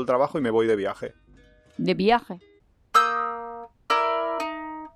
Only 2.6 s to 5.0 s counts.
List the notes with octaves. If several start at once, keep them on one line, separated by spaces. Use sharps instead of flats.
A#3 D#6 E6 G6
E4 A#4 D5
D#4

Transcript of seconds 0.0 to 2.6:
el trabajo y me voy de viaje. de viaje.